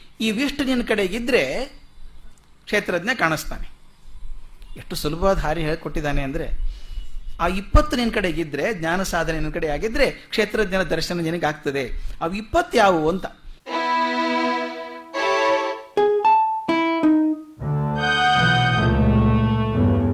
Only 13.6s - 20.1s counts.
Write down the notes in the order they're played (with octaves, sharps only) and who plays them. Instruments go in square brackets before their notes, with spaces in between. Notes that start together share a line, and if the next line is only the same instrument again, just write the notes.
[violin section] B3 E4
E4 G4 A4 C#5
[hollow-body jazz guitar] G#4
A5
E4
D#4
[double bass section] D2 D3
[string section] F#5 D#6 G6
[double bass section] B1 A#2 E3
[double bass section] C#2 A#2 [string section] A3
[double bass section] E2 G2 C#3